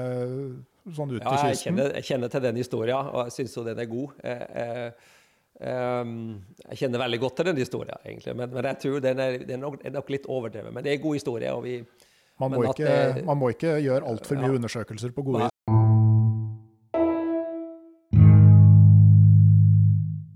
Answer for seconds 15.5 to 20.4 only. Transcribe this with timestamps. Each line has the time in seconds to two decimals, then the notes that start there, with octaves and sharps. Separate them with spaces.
15.68 A2
16.94 E4
18.13 G#2 D#3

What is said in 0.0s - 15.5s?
Eh, sånn ut ja, til kysten? Jeg kjenner, jeg kjenner til den historien, og jeg syns jo den er god. Jeg, eh, jeg, kjenner veldig godt til den historien, egentlig, men, men jeg tror den er, den er, nok, litt overdrevet. Men det er en god historie. og vi man må, ikke, det, man må ikke gjøre altfor mye ja, undersøkelser på gode nei,